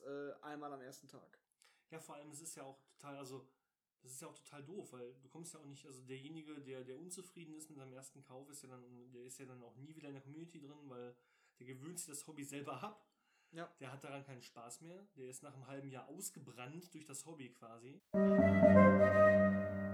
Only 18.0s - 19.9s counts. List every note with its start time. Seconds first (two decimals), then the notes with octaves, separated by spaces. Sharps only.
18.14 G3 D#5
18.29 D#5
18.38 G2 E5
18.62 G2 D#5
18.74 C5
18.87 G3
18.98 D#5
19.10 D#5